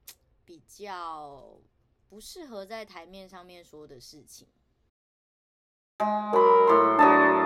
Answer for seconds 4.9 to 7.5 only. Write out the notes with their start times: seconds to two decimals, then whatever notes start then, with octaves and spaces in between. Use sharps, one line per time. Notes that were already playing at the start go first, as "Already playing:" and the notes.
6.00 G#3
6.33 F#3 A#4 B5
6.67 A2 C6
6.99 F#3 D4 D#5 A5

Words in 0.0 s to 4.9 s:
比较不适合在台面上面说的事情，